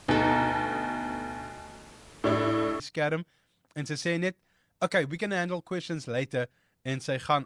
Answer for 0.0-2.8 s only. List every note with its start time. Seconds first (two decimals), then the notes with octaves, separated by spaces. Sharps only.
0.08 D2 B2 D#4 A4
2.24 A2 D4 E4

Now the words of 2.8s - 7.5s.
skerm en sy sê net okay, we can handle questions later en sy gaan